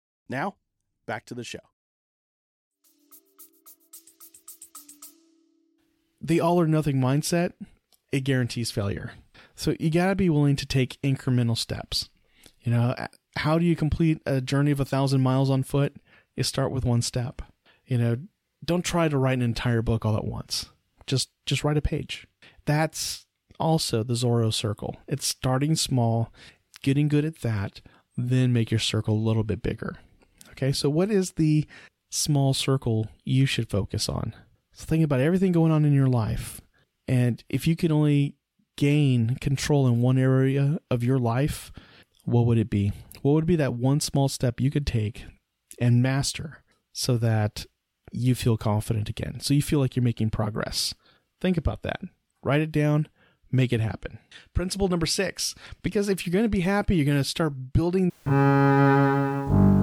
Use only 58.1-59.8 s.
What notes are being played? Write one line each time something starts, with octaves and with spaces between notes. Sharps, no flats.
C#3
G1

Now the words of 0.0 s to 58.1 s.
Now, back to the show. The all or nothing mindset, it guarantees failure. So you gotta be willing to take incremental steps. You know, how do you complete a journey of a thousand miles on foot? You start with one step. You know, don't try to write an entire book all at once just just write a page. That's also the Zorro circle. It's starting small, getting good at that, then make your circle a little bit bigger. Okay, so what is the small circle you should focus on? So think about everything going on in your life. And if you could only gain control in one area of your life, what would it be? What would be that one small step you could take and master so that you feel confident again? So you feel like you're making progress. Think about that. Write it down make it happen. Principle number six, because if you're going to be happy, you're going to start building